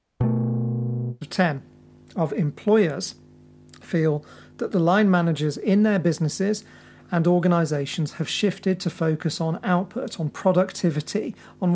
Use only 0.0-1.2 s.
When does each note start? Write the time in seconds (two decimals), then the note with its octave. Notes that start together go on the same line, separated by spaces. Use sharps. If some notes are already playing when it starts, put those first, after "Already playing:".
0.21 B2 A3